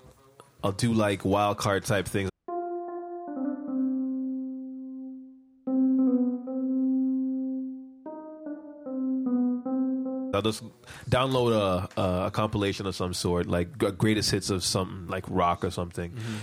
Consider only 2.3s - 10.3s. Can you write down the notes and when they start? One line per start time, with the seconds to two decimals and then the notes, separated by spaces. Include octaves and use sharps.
2.48 F4
2.88 F4
3.28 D4
3.36 C4
3.45 D4
3.68 C4
5.67 C4
5.99 C4
6.07 B3
6.47 C4
8.06 D#4
8.46 D4
8.86 C4
9.26 B3
9.66 C4
10.05 C4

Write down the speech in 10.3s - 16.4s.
I'll just download a a, a compilation of some sort, like greatest hits of something like rock or something, mm-hmm.